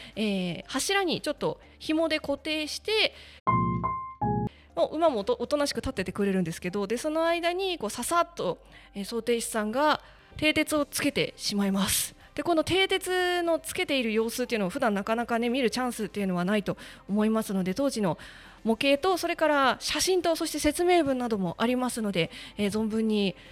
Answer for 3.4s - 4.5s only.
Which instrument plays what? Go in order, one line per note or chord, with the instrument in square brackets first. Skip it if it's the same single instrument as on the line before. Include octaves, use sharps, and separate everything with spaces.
[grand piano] C2 A#2 F3 G#3 C6
C6
C2 A#2 F3 G#3 G#5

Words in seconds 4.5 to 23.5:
もう馬もおとなしく立っててくれるんですけどでその間にこうささっと、えー、想定士さんが蹄鉄をつけてしまいます。でこの蹄鉄のつけている様子っていうのを普段なかなかね見るチャンスっていうのはないと思いますので当時の模型とそれから写真とそして説明文などもありますので、えー、存分に